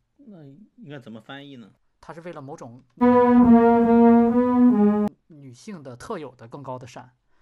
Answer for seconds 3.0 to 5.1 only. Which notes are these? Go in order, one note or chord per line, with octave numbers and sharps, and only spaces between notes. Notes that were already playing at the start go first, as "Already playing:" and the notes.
Already playing: B3
A#3
A#3
B3
G#3